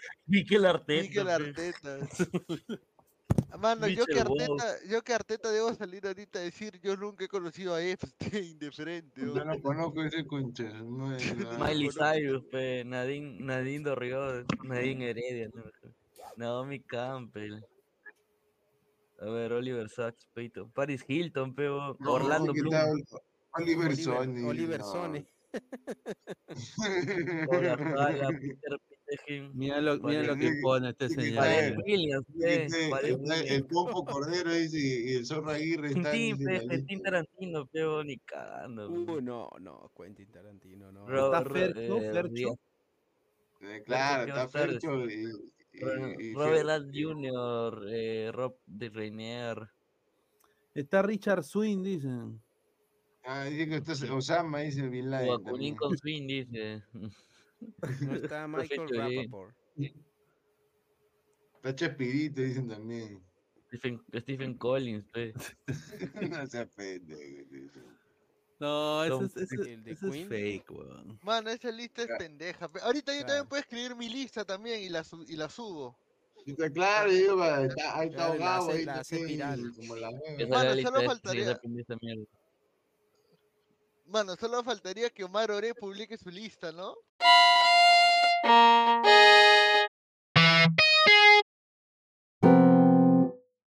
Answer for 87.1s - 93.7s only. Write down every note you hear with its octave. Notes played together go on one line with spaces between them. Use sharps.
F5 B5
F5
A#3
G#4 D#5
E3
D#5
G#4
C3 F3 B3 C4 A#4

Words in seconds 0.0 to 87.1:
Miquel Arteta. Pe. Arteta. Mano, yo que. Arteta, yo que Arteta debo salir ahorita a decir, yo nunca he conocido a Epstein de frente. Yo no conozco ese concha. No es nada. Miley Cyrus, pe, Nadine, Nadine Dorrigo, Nadine Heredia, no, Naomi Campbell. A ver, Oliver Sacks, Peito. Paris Hilton, peo. No, Orlando ¿qué Bloom. Oliver Oliver, Sony. Oliver no. Sony. Hola, Peter Mira lo, mira lo que pone este señor. El. Pompo Cordero dice, y el Zorro Aguirre está lista. Tarantino, peo, ni cagando. Uh, no, no, Quentin Tarantino, no. Está Fercho, eh, Fercho. Eh, Claro, está Fercho. Robert Jr., eh, Rob de Reinier. Está Richard Swing, dicen. Ah, dice que está Osama, dice Bin Laden. Con Swing, dice. No está Michael. Rappaport. Está Chespirito, dicen también. Stephen, Stephen Collins, pe. no se pendejo. No, eso es, eso, el de eso es Queen. fake, weón. Mano, esa lista es pendeja. pe. Ahorita yo Claro. también puedo escribir mi lista también y la, y la subo. Está claro, digo, está- ahí está ahogado, ahí la hace también, viral. como la Mano, solo faltaría-. Mano, solo faltaría que Omar Ore publique su lista, ¿no?